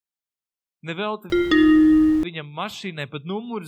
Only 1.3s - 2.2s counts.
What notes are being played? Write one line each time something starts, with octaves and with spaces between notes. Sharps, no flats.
F4
D#4